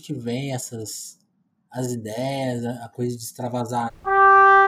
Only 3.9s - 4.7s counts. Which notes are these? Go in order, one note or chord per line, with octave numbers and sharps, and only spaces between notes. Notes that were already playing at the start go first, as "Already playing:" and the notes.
G4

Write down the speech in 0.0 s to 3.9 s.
que vem essas as ideias, a coisa de extravasar